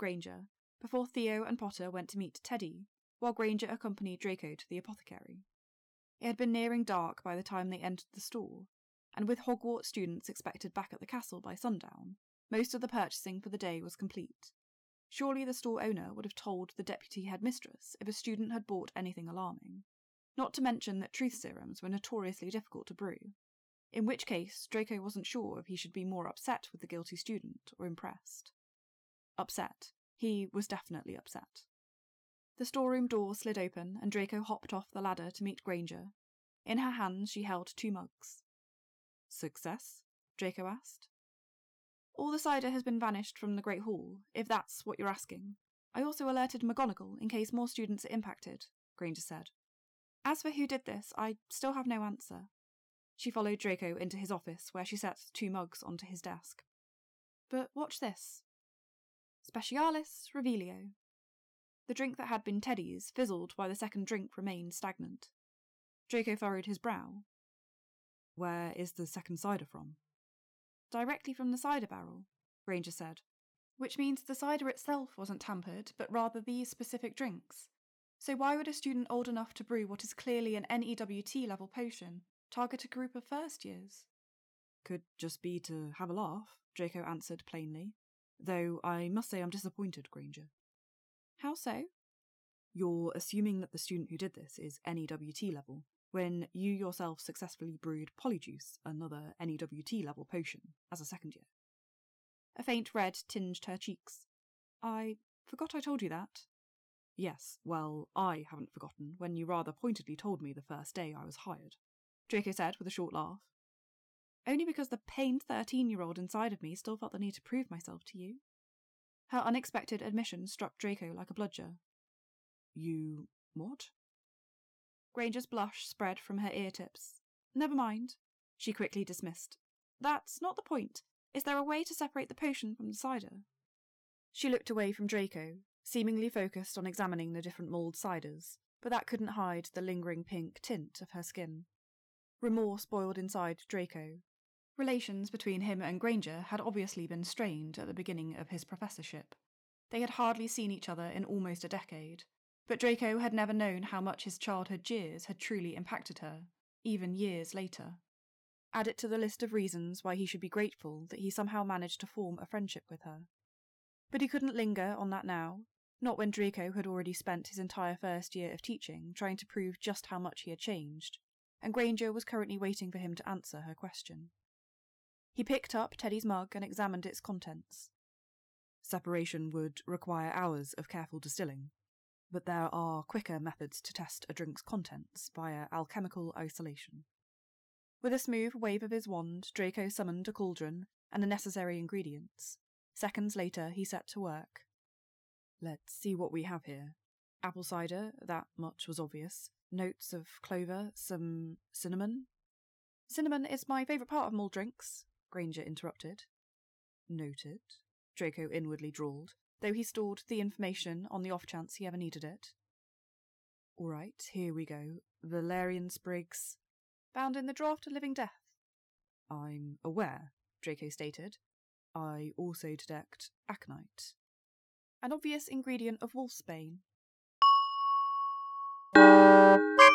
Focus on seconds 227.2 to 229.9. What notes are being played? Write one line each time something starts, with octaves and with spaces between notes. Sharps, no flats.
C#6
G3 D#4 G#4 G6
C#5 C6 D6 G6 D7